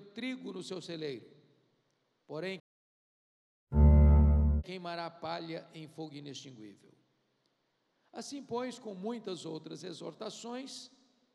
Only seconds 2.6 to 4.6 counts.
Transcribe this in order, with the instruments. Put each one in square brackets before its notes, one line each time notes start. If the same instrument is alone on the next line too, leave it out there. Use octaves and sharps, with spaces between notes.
[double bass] F#1 D2